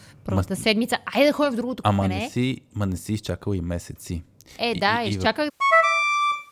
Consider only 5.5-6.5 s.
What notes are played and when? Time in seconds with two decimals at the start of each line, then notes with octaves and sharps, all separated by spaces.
5.61 C#6
5.72 E5
5.83 D6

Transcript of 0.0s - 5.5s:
просто седмица. Айде да ходим в другото Ама не си, ма не си изчакал и месеци. Е, да, и, изчаках и...